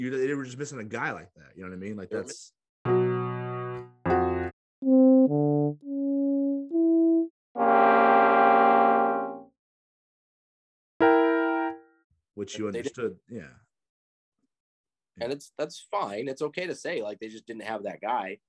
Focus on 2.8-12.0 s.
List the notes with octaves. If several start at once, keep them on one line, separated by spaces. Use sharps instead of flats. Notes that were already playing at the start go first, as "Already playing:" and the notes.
B2 F#3
F2 F#4
C4
D3
C#4
E4
A#1 A#3 C4 C#4 G4
E4 A#4 G5